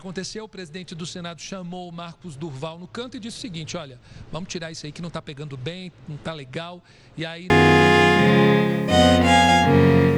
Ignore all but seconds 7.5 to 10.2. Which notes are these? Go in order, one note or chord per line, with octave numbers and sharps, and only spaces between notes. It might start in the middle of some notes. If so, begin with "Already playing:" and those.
Already playing: F#2 D#3 F#3 B3 F4 G#4
C#3 F3 G#3
F2 F3 B3 D#5 F#5
F5 G#5
F#2 C#3 F3 A#3